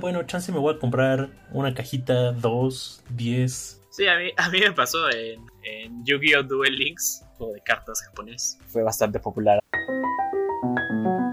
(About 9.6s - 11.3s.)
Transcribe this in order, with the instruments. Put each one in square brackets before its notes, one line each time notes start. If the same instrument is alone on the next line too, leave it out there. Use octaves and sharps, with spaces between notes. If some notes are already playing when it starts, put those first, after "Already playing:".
[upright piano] A#6
C4
B5
G5
G4
A#5
B2
G#6
A2
F#3
B3